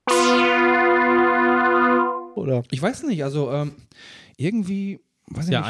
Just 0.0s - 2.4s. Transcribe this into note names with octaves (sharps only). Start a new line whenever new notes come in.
B3 F4